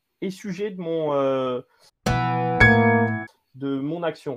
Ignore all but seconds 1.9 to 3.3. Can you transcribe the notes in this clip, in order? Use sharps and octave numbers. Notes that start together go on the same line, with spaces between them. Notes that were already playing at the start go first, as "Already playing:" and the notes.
B2 E3 F3 B3
A2 A#3 G#6 C#7